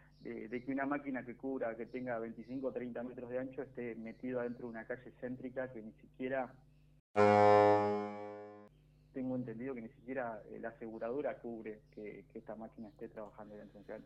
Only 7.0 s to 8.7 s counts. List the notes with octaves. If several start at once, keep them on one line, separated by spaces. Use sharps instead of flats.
G#2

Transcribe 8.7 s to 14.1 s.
tengo entendido que ni siquiera eh, la aseguradora cubre que, esta máquina esté trabajando dentro.